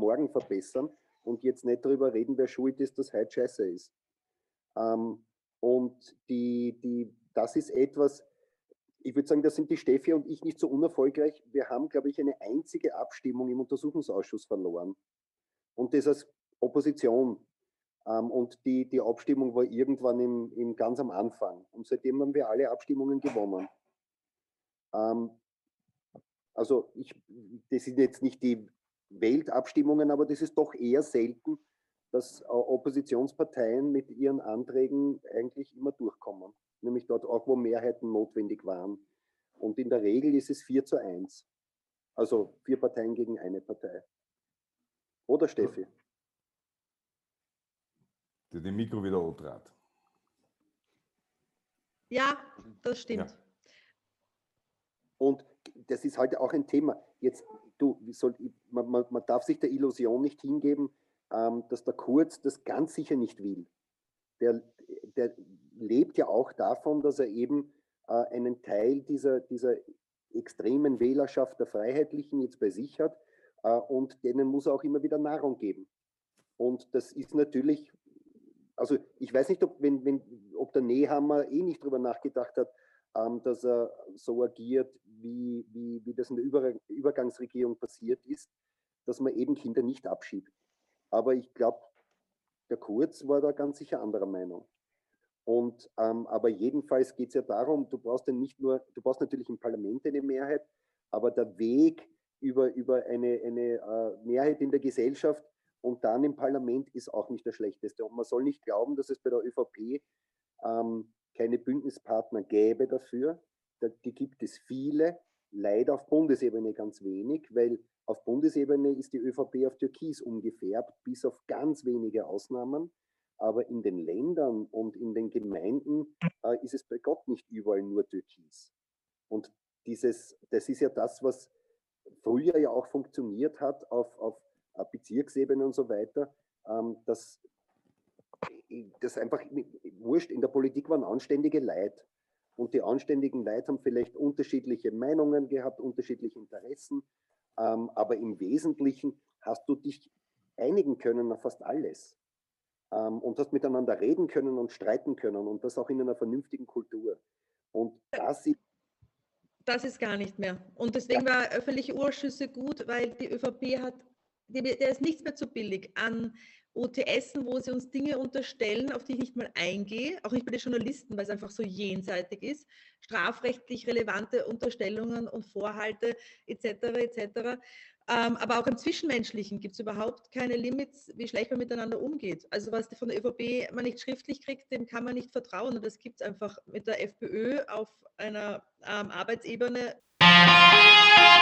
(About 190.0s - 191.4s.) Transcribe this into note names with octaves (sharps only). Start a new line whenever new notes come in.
F3
F4
G#4
F4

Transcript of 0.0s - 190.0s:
morgen verbessern und jetzt nicht darüber reden, wer schuld ist, dass heute scheiße ist. Ähm, und die, die, das ist etwas, ich würde sagen, da sind die Steffi und ich nicht so unerfolgreich. Wir haben, glaube ich, eine einzige Abstimmung im Untersuchungsausschuss verloren. Und das als Opposition. Ähm, und die, die Abstimmung war irgendwann im, im ganz am Anfang. Und seitdem haben wir alle Abstimmungen gewonnen. Also ich, das sind jetzt nicht die Weltabstimmungen, aber das ist doch eher selten, dass Oppositionsparteien mit ihren Anträgen eigentlich immer durchkommen. Nämlich dort auch, wo Mehrheiten notwendig waren. Und in der Regel ist es 4 zu 1. Also vier Parteien gegen eine Partei. Oder Steffi? Der dem Mikro wieder antrat. Ja, das stimmt. Ja. Und das ist halt auch ein Thema. Jetzt, du, soll, man, man, man darf sich der Illusion nicht hingeben, ähm, dass der Kurz das ganz sicher nicht will. Der, der lebt ja auch davon, dass er eben äh, einen Teil dieser, dieser extremen Wählerschaft der Freiheitlichen jetzt bei sich hat äh, und denen muss er auch immer wieder Nahrung geben. Und das ist natürlich, also ich weiß nicht, ob, wenn, wenn, ob der Nehammer eh nicht drüber nachgedacht hat, dass er so agiert, wie, wie, wie das in der Über Übergangsregierung passiert ist, dass man eben Kinder nicht abschiebt. Aber ich glaube, der Kurz war da ganz sicher anderer Meinung. Und, ähm, aber jedenfalls geht es ja darum, du brauchst ja nicht nur, du brauchst natürlich im Parlament eine Mehrheit, aber der Weg über, über eine, eine äh, Mehrheit in der Gesellschaft und dann im Parlament ist auch nicht der schlechteste. Und man soll nicht glauben, dass es bei der ÖVP ähm, keine Bündnispartner gäbe dafür. die gibt es viele, leider auf Bundesebene ganz wenig, weil auf Bundesebene ist die ÖVP auf Türkis umgefärbt, bis auf ganz wenige Ausnahmen. Aber in den Ländern und in den Gemeinden äh, ist es bei Gott nicht überall nur Türkis. Und dieses, das ist ja das, was früher ja auch funktioniert hat auf, auf äh, Bezirksebene und so weiter, ähm, dass das einfach wurscht. In der Politik waren anständige Leute. Und die anständigen Leute haben vielleicht unterschiedliche Meinungen gehabt, unterschiedliche Interessen. Ähm, aber im Wesentlichen hast du dich einigen können auf fast alles ähm, und hast miteinander reden können und streiten können und das auch in einer vernünftigen Kultur. Und das ist das ist gar nicht mehr. Und deswegen ja. war öffentliche Urschüsse gut, weil die ÖVP hat, der ist nichts mehr zu billig an OTS, wo sie uns Dinge unterstellen, auf die ich nicht mal eingehe, auch nicht bei den Journalisten, weil es einfach so jenseitig ist, strafrechtlich relevante Unterstellungen und Vorhalte etc. etc. Ähm, aber auch im Zwischenmenschlichen gibt es überhaupt keine Limits, wie schlecht man miteinander umgeht. Also was von der ÖVP man nicht schriftlich kriegt, dem kann man nicht vertrauen. Und das gibt es einfach mit der FPÖ auf einer ähm, Arbeitsebene